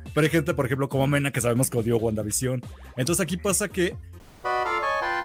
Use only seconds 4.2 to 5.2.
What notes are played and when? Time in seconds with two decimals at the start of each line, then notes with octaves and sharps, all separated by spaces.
4.45 F#4 B4 D5 D#5 B5
4.65 F4 A4 D5 F5 A#5 F6
4.82 C#5 D#5 G#5 A5 C#6
5.02 F4 B4 G5 A5 C6